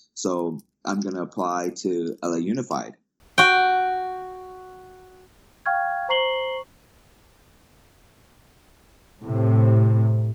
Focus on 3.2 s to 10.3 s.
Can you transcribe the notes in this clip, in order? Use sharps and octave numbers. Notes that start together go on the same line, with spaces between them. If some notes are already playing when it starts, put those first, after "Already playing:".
F#4 G5
F5 G5 C#6 F6 G#6
C5 A#5 C#6 C7 F#7 G7
A2 C3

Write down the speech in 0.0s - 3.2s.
so I'm gonna apply to LA Unified.